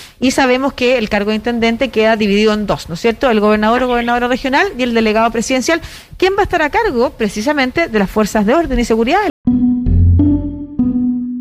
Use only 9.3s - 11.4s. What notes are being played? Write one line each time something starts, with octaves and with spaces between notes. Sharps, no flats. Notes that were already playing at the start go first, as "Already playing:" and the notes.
B3
F1
D4
B3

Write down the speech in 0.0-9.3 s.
y sabemos que el cargo de intendente queda dividido en dos, ¿no es cierto? El gobernador o gobernadora regional y el delegado presidencial, ¿quién va a estar a cargo precisamente de las fuerzas de orden y seguridad de